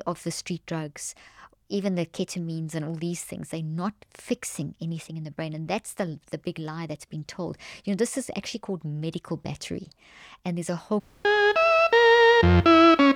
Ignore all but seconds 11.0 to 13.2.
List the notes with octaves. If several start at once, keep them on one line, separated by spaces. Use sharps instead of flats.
G#4
E5
A#4
F2
E4
C#4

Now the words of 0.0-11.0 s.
of the street drugs even the ketamines and all these things, they're not fixing anything in the brain. And that's the, the big lie that's been told. You know, this is actually called medical battery. And there's a whole